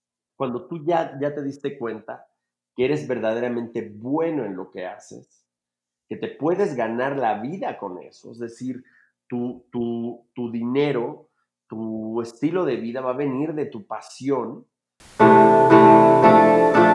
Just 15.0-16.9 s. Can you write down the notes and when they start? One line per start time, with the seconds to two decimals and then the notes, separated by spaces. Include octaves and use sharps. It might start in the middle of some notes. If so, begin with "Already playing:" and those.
15.19 C3 E3 A3 D4
15.70 C3 E3 A3 D4
16.22 F3 A3 D4 A4
16.74 F3 A3 D4 A4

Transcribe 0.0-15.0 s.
cuando tú ya, ya te diste cuenta que eres verdaderamente bueno en lo que haces, que te puedes ganar la vida con eso, es decir, tu, tu, tu dinero, tu estilo de vida va a venir de tu pasión